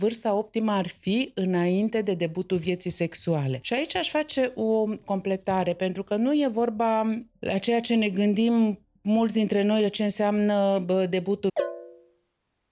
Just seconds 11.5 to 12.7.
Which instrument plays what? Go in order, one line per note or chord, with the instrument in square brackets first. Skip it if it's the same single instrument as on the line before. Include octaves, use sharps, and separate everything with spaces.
[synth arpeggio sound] F4 B4 C#5 D5 E5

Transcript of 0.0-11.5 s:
vârsta optimă ar fi înainte de debutul vieții sexuale. Și aici aș face o completare, pentru că nu e vorba la ceea ce ne gândim mulți dintre noi de ce înseamnă debutul